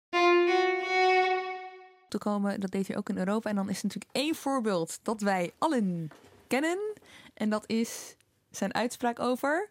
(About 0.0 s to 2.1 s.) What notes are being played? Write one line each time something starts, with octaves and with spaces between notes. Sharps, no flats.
F4
F#4
F#4